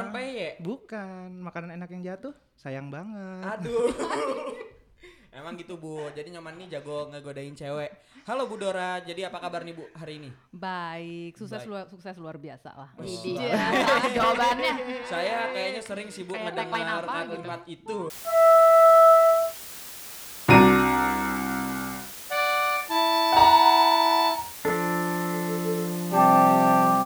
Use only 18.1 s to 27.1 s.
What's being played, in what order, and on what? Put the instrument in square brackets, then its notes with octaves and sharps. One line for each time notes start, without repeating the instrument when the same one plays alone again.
[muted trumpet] E5
[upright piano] C2 D4 F#4 A#5 D#7
[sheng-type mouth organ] D5 F#5
E4 A5
[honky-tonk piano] F#5 A#5
[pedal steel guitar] F3 D4 [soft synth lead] A4
[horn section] C3 G3 G4 [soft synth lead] A5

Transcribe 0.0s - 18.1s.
Rempeyek. Bukan, makanan enak yang jatuh, sayang banget. Aduh. Emang gitu Bu, jadi nyoman nih jago ngegodain cewek. Halo Bu Dora, jadi apa kabar nih Bu hari ini? Baik, sukses Baik. luar sukses luar biasa lah. Widih. Jawabannya. Saya kayaknya sering sibuk Kayak ngedengar apa kalimat itu.